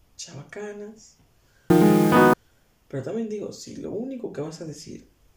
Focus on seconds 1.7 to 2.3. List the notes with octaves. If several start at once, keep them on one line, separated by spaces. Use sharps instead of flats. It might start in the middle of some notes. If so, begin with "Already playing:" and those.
Already playing: D#3 F3
G#3
B3 D#4 F#4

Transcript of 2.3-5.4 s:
Pero también digo, si lo único que vas a decir